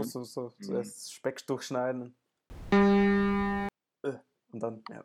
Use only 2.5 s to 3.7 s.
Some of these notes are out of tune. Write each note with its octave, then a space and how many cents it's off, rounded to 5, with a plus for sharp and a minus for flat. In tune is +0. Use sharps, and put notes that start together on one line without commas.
G3 +30